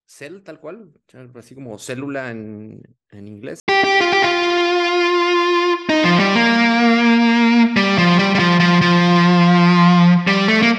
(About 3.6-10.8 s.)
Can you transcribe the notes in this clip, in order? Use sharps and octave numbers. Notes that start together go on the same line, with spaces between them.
G4
G4
F4
G4
F4
D#4
F3
G3
A#3
G3
F3
G3
G3
F3
F3
F3
G3
A3
A#3